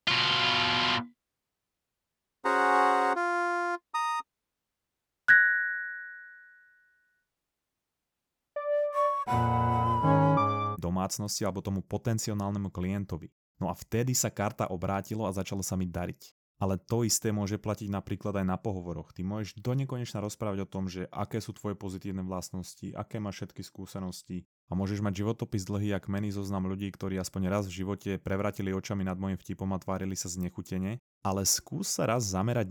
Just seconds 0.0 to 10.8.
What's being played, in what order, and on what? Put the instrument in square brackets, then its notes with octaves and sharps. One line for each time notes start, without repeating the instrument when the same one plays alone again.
[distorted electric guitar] B2 F4
[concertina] C#4 F#4 G#4 C5 F#5 A#5
F4
A#5 D#6
[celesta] F#6 G#6 A#6
[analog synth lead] D5
[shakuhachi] C#6
[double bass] F2 A#2 [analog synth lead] F#5 [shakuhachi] B5
[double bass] G#2 C#4 [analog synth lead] D#3
[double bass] G#2 [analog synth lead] D6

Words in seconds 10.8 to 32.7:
domácnosti alebo tomu potenciálnemu klientovi. No a vtedy sa karta obrátilo a začalo sa mi dariť. Ale to isté môže platiť napríklad aj na pohovoroch. Ty môžeš do nekonečna rozprávať o tom, že aké sú tvoje pozitívne vlastnosti, aké máš všetky skúsenosti a môžeš mať životopis dlhý jak mený zoznam ľudí, ktorí aspoň raz v živote prevratili očami nad môjim vtipom a tvárili sa znechutene, ale skús sa raz zamerať